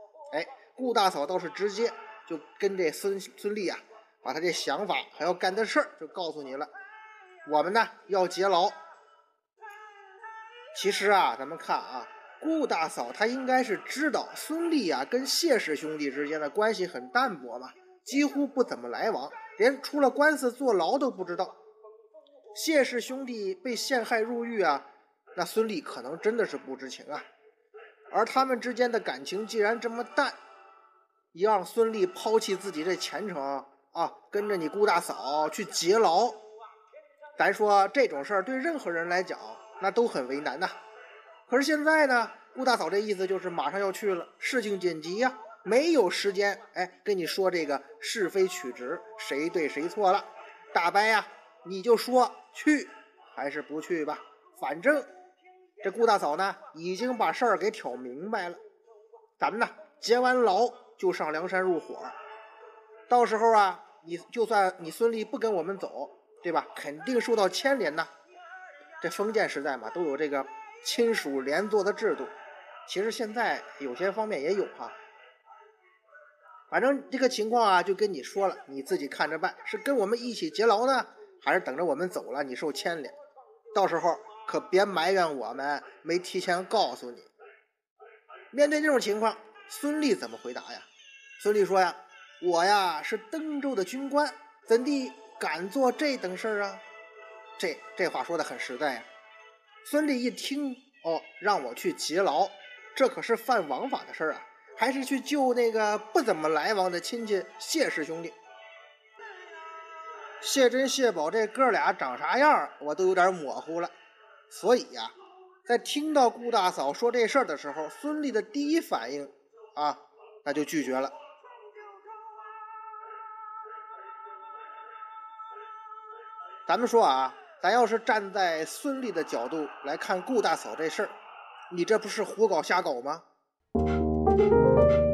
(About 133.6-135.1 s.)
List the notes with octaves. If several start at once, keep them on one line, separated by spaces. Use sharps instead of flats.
D#2
D#3
D2 G4
G#4
C3 D#3 A#4
C5
D#2 D5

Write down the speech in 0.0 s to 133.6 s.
哎，顾大嫂倒是直接就跟这孙孙俪啊，把他这想法还要干的事儿就告诉你了。我们呢要劫牢。其实啊，咱们看啊，顾大嫂她应该是知道孙俪啊跟谢氏兄弟之间的关系很淡薄嘛，几乎不怎么来往，连出了官司坐牢都不知道。谢氏兄弟被陷害入狱啊，那孙俪可能真的是不知情啊。而他们之间的感情既然这么淡，一让孙俪抛弃自己这前程啊，跟着你顾大嫂去劫牢，咱说这种事儿对任何人来讲那都很为难呐。可是现在呢，顾大嫂这意思就是马上要去了，事情紧急呀，没有时间哎跟你说这个是非曲直，谁对谁错了。大伯呀，你就说去还是不去吧，反正。这顾大嫂呢，已经把事儿给挑明白了。咱们呢，劫完牢就上梁山入伙。到时候啊，你就算你孙俪不跟我们走，对吧？肯定受到牵连呐。这封建时代嘛，都有这个亲属连坐的制度。其实现在有些方面也有哈。反正这个情况啊，就跟你说了，你自己看着办。是跟我们一起劫牢呢，还是等着我们走了你受牵连？到时候。可别埋怨我们没提前告诉你。面对这种情况，孙俪怎么回答呀？孙俪说呀：“我呀是登州的军官，怎地敢做这等事儿啊？”这这话说的很实在呀。孙俪一听，哦，让我去劫牢，这可是犯王法的事儿啊，还是去救那个不怎么来往的亲戚谢氏兄弟。谢珍、谢宝这哥俩长啥样，我都有点模糊了。所以呀，在听到顾大嫂说这事儿的时候，孙俪的第一反应啊，那就拒绝了。咱们说啊，咱要是站在孙俪的角度来看顾大嫂这事儿，你这不是胡搞瞎搞吗？